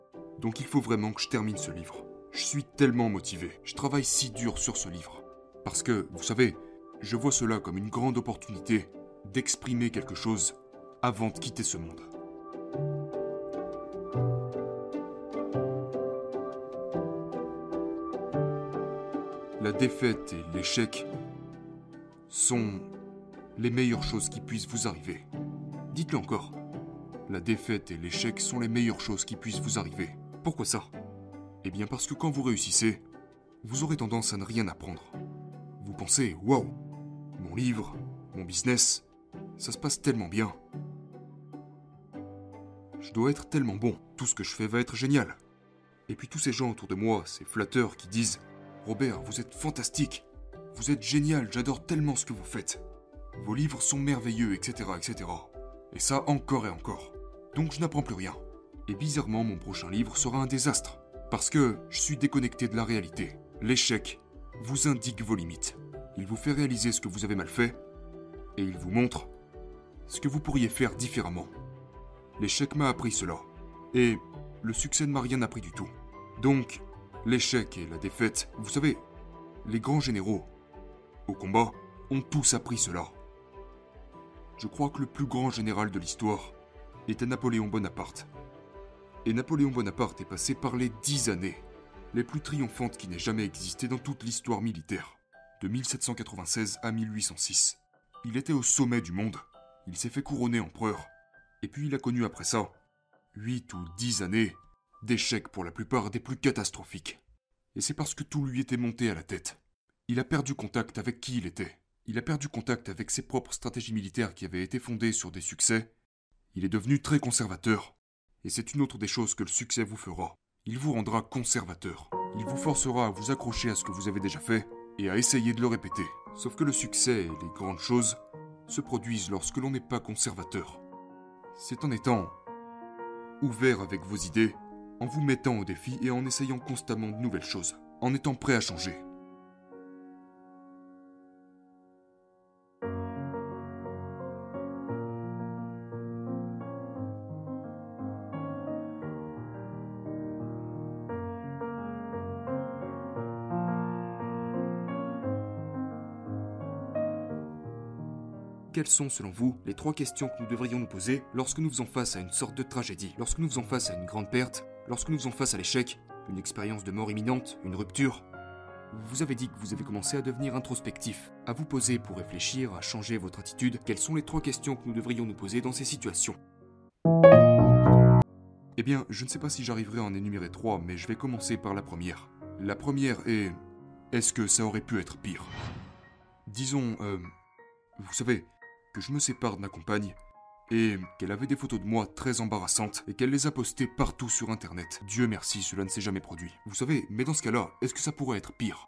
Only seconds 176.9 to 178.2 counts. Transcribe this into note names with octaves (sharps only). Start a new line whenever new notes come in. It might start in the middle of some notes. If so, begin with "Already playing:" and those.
E3
C#5
A#2 D#5
B1
B1